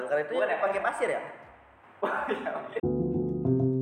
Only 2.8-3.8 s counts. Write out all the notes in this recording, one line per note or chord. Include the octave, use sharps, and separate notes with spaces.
D2 B3
F3
D2
F3
C3
C3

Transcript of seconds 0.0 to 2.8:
sangkar itu Bukan yang ya? pakai pasir ya? Oh iya.